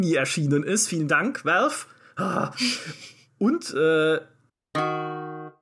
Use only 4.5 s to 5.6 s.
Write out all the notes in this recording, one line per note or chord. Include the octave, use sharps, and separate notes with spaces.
D#3 F#4